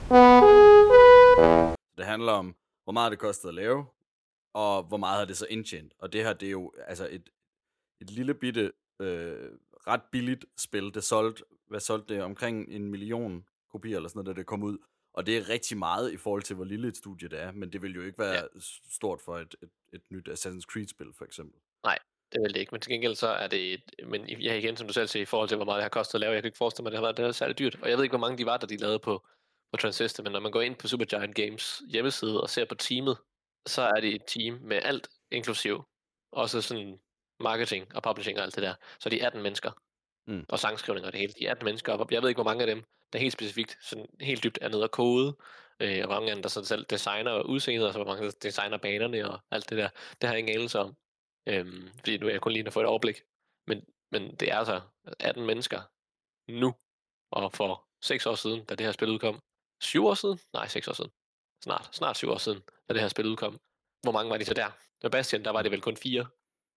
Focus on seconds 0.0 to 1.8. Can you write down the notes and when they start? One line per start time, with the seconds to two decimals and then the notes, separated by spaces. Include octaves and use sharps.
0.11 B3
0.42 G#4
0.90 B4
1.37 E2